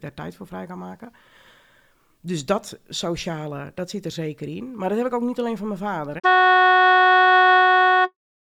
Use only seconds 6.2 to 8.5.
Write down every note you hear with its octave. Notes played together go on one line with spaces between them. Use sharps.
F#4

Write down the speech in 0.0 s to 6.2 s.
daar tijd voor vrij kan maken. Dus dat sociale, dat zit er zeker in. Maar dat heb ik ook niet alleen van mijn vader.